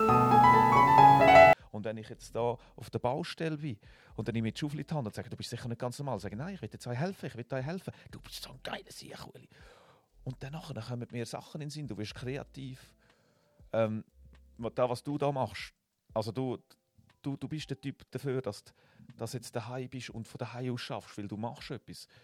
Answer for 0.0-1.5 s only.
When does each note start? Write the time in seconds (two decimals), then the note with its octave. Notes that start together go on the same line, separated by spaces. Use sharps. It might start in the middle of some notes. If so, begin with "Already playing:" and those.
Already playing: A3 E6
0.08 B2 D#6
0.31 A3 G#5
0.44 B5
0.53 A3 A5
0.72 C#6
0.75 C#3 B5
0.87 A5
0.98 C#3 G#5
1.20 C#3 E5
1.28 F#5
1.35 E5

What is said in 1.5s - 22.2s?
Und wenn ich jetzt da auf der Baustelle bin und dann ich mit Schaufel in die Hand und sage, du bist sicher nicht ganz normal, sage nein, ich will dir euch helfen, ich will dir helfen. Du bist so ein geiler Sieg, Und danach dann kommen mir Sachen in den Sinn, du wirst kreativ. Ähm, das, was du da machst, also du, du, du bist der Typ dafür, dass du jetzt daheim bist und von daheim aus schaffst, weil du machst etwas.